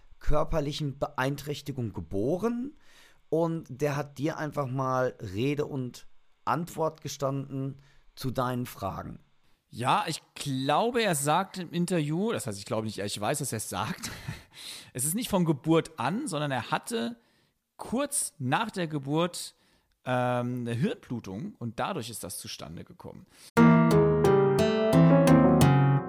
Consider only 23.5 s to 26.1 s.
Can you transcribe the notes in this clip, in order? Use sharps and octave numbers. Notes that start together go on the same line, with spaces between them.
E3 A#3
D#2 G#3
C#3 G3
A3
E3 C4
C#4
D#2 C4
F#3
C#3 F#3